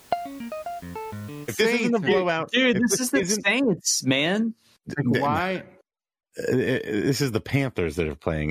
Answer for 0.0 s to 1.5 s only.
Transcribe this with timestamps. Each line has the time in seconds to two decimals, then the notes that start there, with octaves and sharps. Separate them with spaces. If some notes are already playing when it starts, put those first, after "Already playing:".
0.12 F5
0.25 C#4
0.40 A#3
0.52 D#5
0.66 F5
0.82 F2
0.96 A4
1.12 G#2
1.29 D3